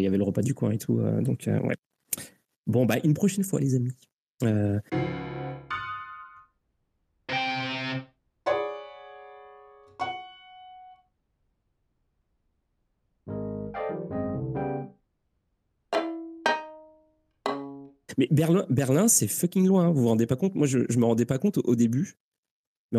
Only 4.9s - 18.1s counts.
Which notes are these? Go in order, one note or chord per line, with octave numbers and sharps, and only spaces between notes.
C#2 D#3 F3 F#4 C7
C6 D#6 F6 F#6 A6 C#7
C3 G5
G#4 C#5 D5 F#5 B5
F#5 C#6
G#1 G#3 A#4
A4 C5 D5 D#5 F5 G5
D#3 F3 G3
G#1 F#2 G#3 C4 D#5
C2 D3
C#3 G3 B3 G5
E4 D5 F5
D#4
C#3